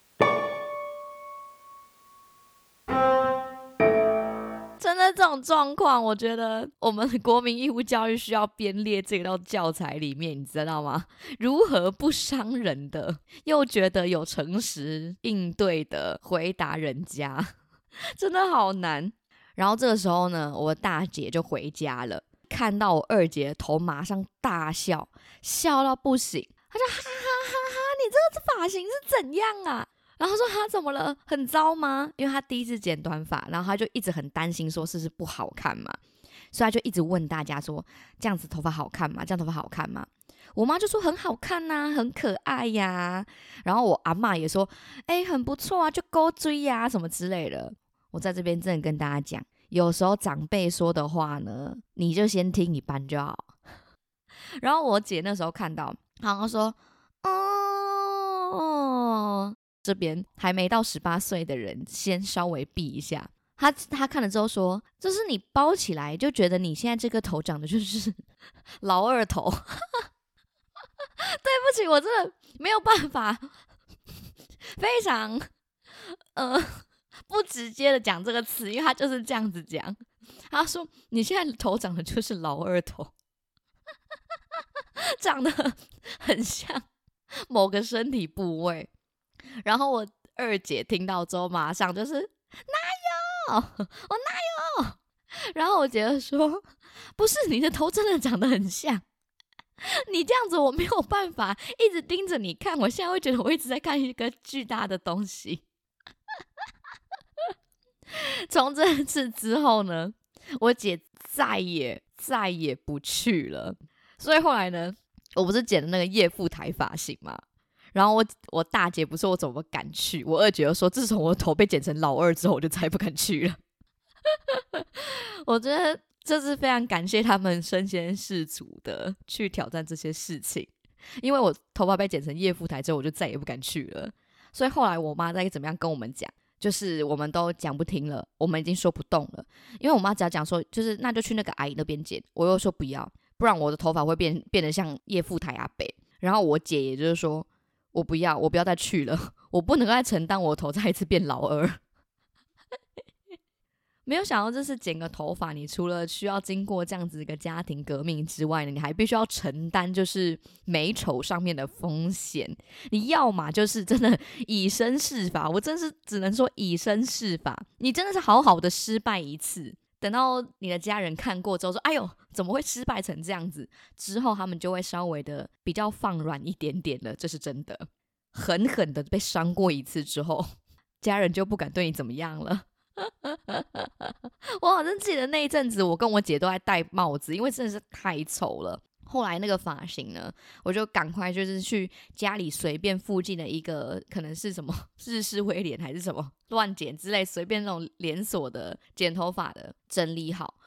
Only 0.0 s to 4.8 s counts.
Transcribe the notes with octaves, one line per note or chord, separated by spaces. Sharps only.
D5 C#6
C4
A1 A3 A#6 D7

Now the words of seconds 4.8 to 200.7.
真的这种状况，我觉得我们国民义务教育需要编列这道教材里面，你知道吗？如何不伤人的，又觉得有诚实应对的回答人家，真的好难。然后这个时候呢，我大姐就回家了，看到我二姐头，马上大笑，笑到不行。她说：“哈哈哈哈，你这个发型是怎样啊？”然后说她怎么了？很糟吗？因为她第一次剪短发，然后她就一直很担心，说是不是不好看嘛？所以她就一直问大家说：这样子头发好看吗？这样头发好看吗？我妈就说很好看呐，很可爱呀。然后我阿妈也说：哎，很不错啊，就勾追呀什么之类的。我在这边真的跟大家讲，有时候长辈说的话呢，你就先听一半就好。然后我姐那时候看到，好像说：哦。这边还没到十八岁的人，先稍微避一下。她她看了之后说：“这是你包起来，就觉得你现在这个头长得就是老二头。”对不起，我真的没有办法，非常呃不直接的讲这个词，因为他就是这样子讲。他说：“你现在头长得就是老二头，长得很像某个身体部位。”然后我二姐听到之后，马上就是哪有我哪有？然后我姐就说：“不是你的头真的长得很像，你这样子我没有办法一直盯着你看，我现在会觉得我一直在看一个巨大的东西。”从这次之后呢，我姐再也再也不去了。所以后来呢，我不是剪的那个叶富台发型嘛。然后我我大姐不是我怎么敢去？我二姐又说，自从我头被剪成老二之后，我就再也不敢去了。我觉得这是非常感谢他们身先士卒的去挑战这些事情，因为我头发被剪成叶富台之后，我就再也不敢去了。所以后来我妈在怎么样跟我们讲，就是我们都讲不听了，我们已经说不动了。因为我妈只要讲说，就是那就去那个阿姨那边剪，我又说不要，不然我的头发会变变得像叶富台阿北。然后我姐也就是说，我不要，我不要再去了，我不能再承担我头再一次变老二。没有想到，这是剪个头发，你除了需要经过这样子一个家庭革命之外呢，你还必须要承担就是美丑上面的风险。你要么就是真的以身试法，我真是只能说以身试法。你真的是好好的失败一次，等到你的家人看过之后说：“哎呦，怎么会失败成这样子？”之后他们就会稍微的比较放软一点点了。这是真的，狠狠的被伤过一次之后，家人就不敢对你怎么样了。我好像记得那一阵子，我跟我姐都在戴帽子，因为真的是太丑了。后来那个发型呢，我就赶快就是去家里随便附近的一个，可能是什么日式威廉还是什么乱剪之类，随便那种连锁的剪头发的整理好。